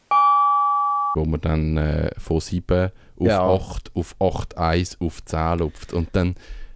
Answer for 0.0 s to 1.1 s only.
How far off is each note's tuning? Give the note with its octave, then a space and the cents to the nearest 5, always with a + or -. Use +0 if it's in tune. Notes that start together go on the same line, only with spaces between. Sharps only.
G#5 -20 D6 -30